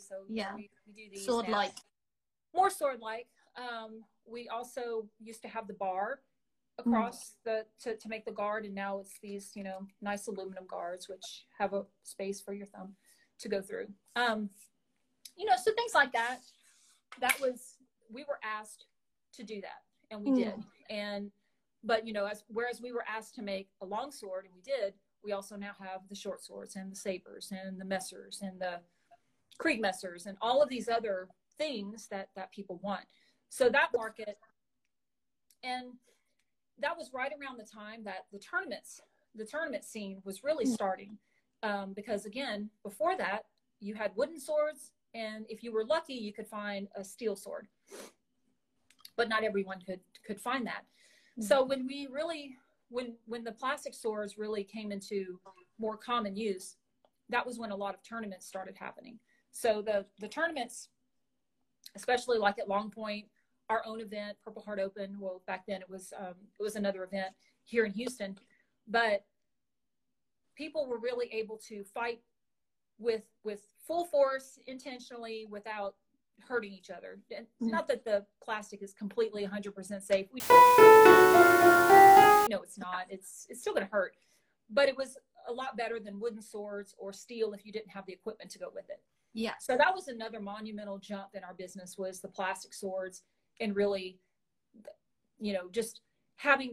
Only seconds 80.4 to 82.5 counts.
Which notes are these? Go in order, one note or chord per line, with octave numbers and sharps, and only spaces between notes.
B4
A4
F#4
F4
F4
G4
G#4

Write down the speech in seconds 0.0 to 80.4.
so yeah, we, we do these sword like, more sword like. Um, we also used to have the bar across mm. the to, to make the guard and now it's these you know nice aluminum guards which have a space for your thumb to go through um you know so things like that that was we were asked to do that and we mm. did and but you know as whereas we were asked to make a long sword and we did we also now have the short swords and the sabers and the messers and the Kriegmessers and all of these other things that that people want so that market and that was right around the time that the tournaments, the tournament scene was really hmm. starting. Um, because again, before that, you had wooden swords, and if you were lucky, you could find a steel sword. But not everyone could could find that. Mm-hmm. So when we really, when when the plastic swords really came into more common use, that was when a lot of tournaments started happening. So the the tournaments, especially like at Long Point, our own event, Purple Heart Open. Well, back then it was um, it was another event here in Houston, but people were really able to fight with with full force intentionally without hurting each other. And mm-hmm. not that the plastic is completely 100% safe. We